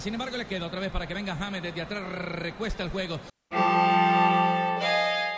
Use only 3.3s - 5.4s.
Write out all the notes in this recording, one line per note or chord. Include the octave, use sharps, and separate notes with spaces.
F3 G3 G4 A4
D#5 F5 G#5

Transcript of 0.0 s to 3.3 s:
Sin embargo, le queda otra vez para que venga James desde atrás, recuesta el juego.